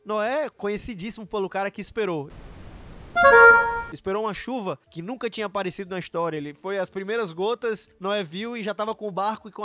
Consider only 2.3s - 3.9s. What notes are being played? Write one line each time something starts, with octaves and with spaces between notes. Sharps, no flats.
F5
C#5
A#4